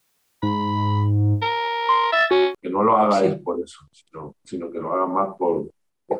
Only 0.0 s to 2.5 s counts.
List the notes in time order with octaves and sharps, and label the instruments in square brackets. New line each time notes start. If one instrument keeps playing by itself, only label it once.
[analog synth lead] G#2 [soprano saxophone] B5
[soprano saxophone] A#4
[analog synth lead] C6
[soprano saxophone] E5 [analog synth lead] A6
[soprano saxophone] C#4 [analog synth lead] F#4